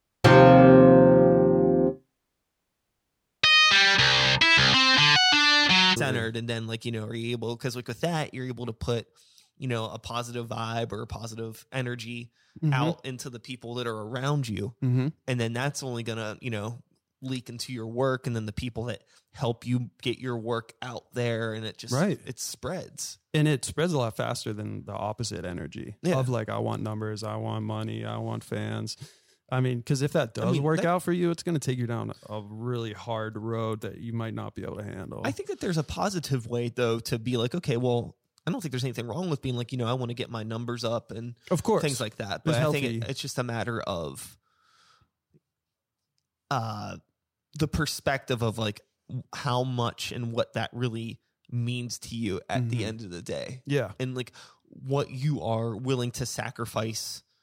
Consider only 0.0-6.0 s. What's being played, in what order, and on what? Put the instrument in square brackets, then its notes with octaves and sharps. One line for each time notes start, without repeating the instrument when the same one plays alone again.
[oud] D#2 C3 F3
[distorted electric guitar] D#5
G3
C2
E4
C2
C4
D3
F#5
D4
F#3